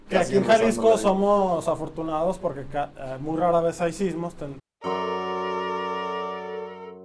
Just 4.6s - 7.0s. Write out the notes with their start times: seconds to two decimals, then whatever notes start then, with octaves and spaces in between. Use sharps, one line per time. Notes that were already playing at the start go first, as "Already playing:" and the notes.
4.84 F#2 F#3 A4 A#4 D5 C6